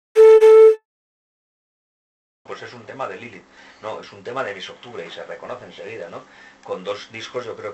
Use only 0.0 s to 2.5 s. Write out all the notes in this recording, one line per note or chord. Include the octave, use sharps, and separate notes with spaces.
A4
A4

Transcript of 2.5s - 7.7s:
pues es un tema de Lilith, no, es un tema de Miss Octubre y se reconoce enseguida, ¿no? Con dos discos yo creo